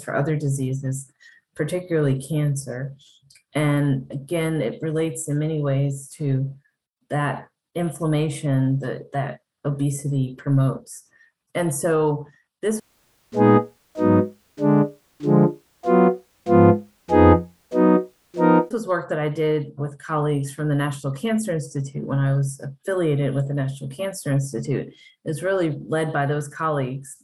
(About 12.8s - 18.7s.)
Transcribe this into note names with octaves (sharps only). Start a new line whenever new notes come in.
A#2 G#3 B3 D#4 G#4
G#2 F#3 B3 D#4
D3 G#3 D4
D3 F3 G#3
F#3 B3 F4
G#2 F3 B3 F4
F2 F3 B3 D#4 G#4
F#3 B3 D#4
F3 B3 D#4 A#4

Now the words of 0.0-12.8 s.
for other diseases, particularly cancer. And again, it relates in many ways to that inflammation that, that obesity promotes. And so this